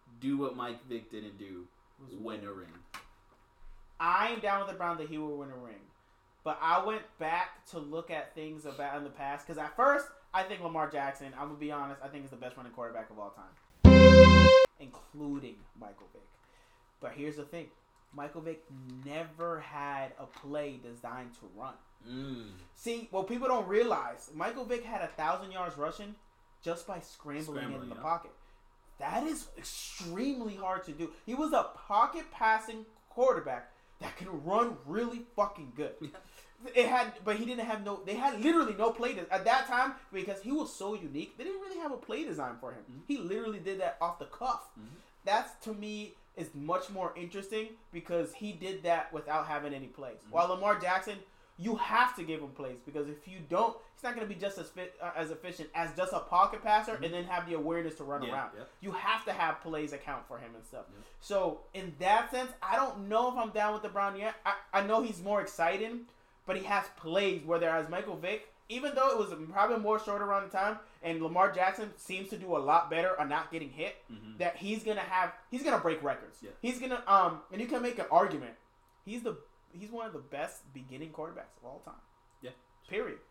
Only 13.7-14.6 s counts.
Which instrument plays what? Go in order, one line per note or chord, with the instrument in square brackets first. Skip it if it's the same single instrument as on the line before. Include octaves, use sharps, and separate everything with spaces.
[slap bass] E2 G3 C4 [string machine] C5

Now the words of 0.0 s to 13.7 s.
do what Mike Vick didn't do? Win a ring. I'm down with the Brown that he will win a ring. But I went back to look at things about in the past because at first I think Lamar Jackson. I'm gonna be honest. I think is the best running quarterback of all time,